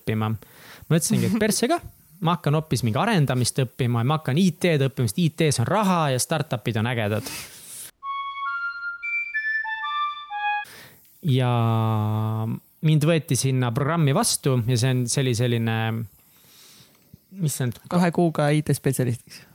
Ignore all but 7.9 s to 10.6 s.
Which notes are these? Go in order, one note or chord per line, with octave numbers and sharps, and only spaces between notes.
C#6
F6
D7
A6
A5
D6
G#5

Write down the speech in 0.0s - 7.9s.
õppima. mõtlesingi, et persse kah, ma hakkan hoopis mingi arendamist õppima ja ma hakkan IT-d õppima, sest IT-s on raha ja startup'id on ägedad.